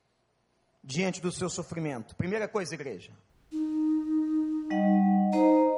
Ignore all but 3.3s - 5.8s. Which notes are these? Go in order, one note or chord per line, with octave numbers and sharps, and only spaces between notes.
D#4
G3 D#5 F#5
D#4 C5 D#5 A#5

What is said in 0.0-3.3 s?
diante do seu sofrimento. Primeira coisa, igreja: